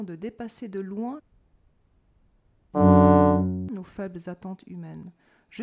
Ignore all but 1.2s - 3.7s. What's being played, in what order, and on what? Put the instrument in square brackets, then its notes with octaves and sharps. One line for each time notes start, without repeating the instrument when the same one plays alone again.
[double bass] F#2 [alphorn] D3